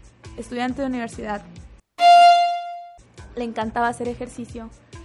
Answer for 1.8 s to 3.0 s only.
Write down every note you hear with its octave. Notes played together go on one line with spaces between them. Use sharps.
F5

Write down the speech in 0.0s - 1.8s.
estudiante de universidad,